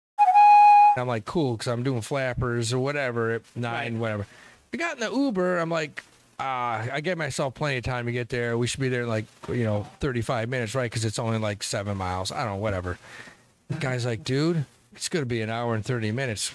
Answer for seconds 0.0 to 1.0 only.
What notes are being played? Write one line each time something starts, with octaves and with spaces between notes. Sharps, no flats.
G#5
F#5
G#5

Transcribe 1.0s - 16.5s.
I'm like, "Cool," because I'm doing flappers or whatever at nine, Right. whatever. We got in the Uber. I'm like. Uh, I gave myself plenty of time to get there. We should be there in like, you know, 35 minutes, right? Because it's only like seven miles. I don't know, whatever. The guy's like, dude, it's going to be an hour and 30 minutes.